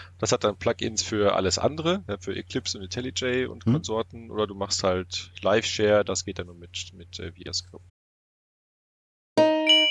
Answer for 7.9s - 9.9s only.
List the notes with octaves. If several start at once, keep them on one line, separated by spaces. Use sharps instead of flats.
D#4
D7 F#7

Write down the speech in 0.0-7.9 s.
das hat dann Plugins für alles andere, ja, für Eclipse und IntelliJ und mhm. Konsorten, oder du machst halt Live-Share, das geht dann nur mit, mit äh, VS-Code.